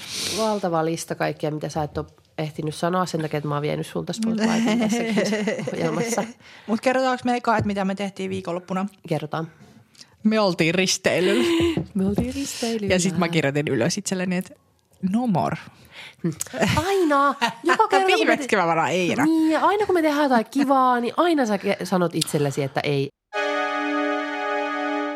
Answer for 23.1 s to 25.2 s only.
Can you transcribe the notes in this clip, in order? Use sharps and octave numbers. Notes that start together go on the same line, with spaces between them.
D4 G#4 D#5 F#5 G#5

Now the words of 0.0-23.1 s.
Valtava lista kaikkea, mitä sä et ole ehtinyt sanoa sen takia, että mä oon vienyt sulta tässäkin ohjelmassa. Mutta kerrotaanko me eka, että mitä me tehtiin viikonloppuna? Kerrotaan. Me oltiin risteilyllä. Me oltiin risteilyllä. Ja sitten mä kirjoitin ylös itselleni, että no more. Aina, joka kerta kun me Viimeksi mä varaan ei enää. Niin, aina kun me tehdään jotain kivaa, niin aina sä sanot itsellesi, että ei.